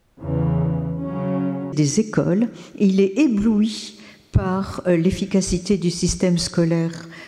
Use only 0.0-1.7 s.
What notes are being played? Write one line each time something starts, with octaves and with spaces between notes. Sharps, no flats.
E2 C#3 E3
C#3 F#3 C#4